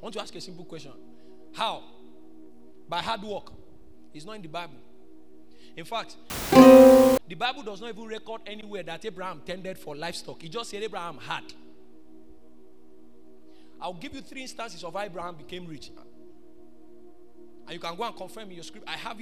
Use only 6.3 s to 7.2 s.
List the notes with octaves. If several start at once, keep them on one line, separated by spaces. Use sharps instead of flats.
B3 C4 G4 D#5